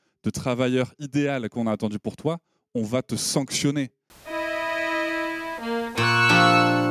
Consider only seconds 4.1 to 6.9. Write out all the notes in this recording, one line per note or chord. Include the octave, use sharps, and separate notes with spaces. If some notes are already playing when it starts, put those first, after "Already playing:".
E4 D#5
A#3
A#2 C#6 E6 F#6
F3 D4 G4